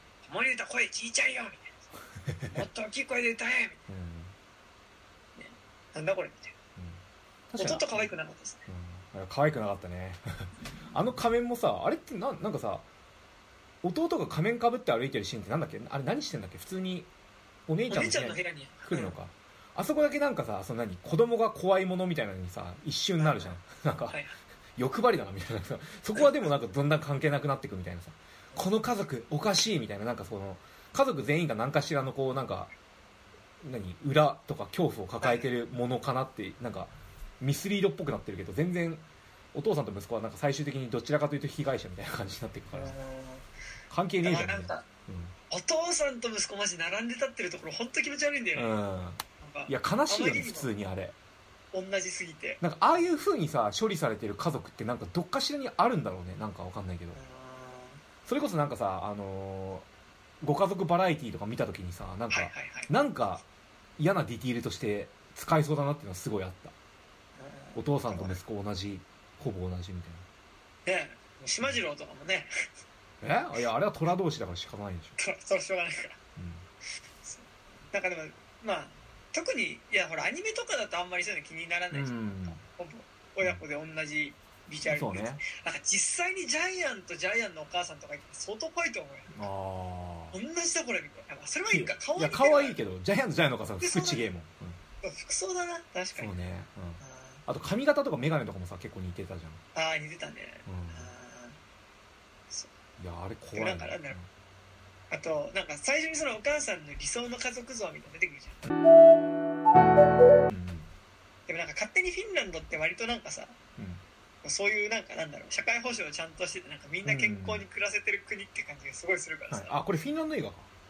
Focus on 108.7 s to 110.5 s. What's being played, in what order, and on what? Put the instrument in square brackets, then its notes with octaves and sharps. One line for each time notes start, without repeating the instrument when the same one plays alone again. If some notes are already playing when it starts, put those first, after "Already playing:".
Already playing: [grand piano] E3 D4 F#4
[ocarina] E5
A5
[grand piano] E2 B2 A3 F#4 [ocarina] F#5
[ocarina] D5
B4
D5